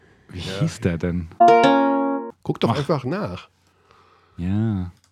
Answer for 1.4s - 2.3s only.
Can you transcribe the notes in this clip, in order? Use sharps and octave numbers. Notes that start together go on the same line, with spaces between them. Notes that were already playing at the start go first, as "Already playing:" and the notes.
Already playing: A#3 F4
A#4
C#4